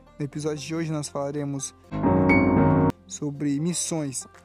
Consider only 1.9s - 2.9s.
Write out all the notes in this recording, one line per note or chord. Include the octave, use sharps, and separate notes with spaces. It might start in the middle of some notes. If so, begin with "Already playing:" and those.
Already playing: G#1
F#2 D#3 F#3
G#1 C#7
F#2 D#3 F#3